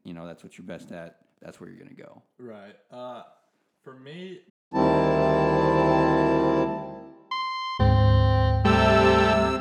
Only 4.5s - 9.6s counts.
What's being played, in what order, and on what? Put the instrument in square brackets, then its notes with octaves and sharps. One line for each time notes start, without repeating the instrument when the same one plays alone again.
[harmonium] D2 D#3 G3 C4 E4 A5
[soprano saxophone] C6
[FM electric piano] D2 G#2 [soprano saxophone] C4
[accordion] C3 E6 [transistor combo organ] G3 A3 [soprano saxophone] C4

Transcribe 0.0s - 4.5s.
you know that's what you're best at. That's where you're gonna go. Right. Uh, for me,